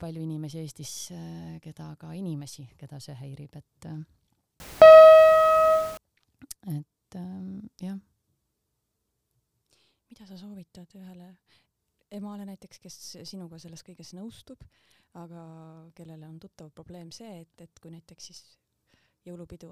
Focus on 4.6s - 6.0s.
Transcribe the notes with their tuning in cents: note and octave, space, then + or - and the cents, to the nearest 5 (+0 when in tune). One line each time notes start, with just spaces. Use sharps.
D#5 +35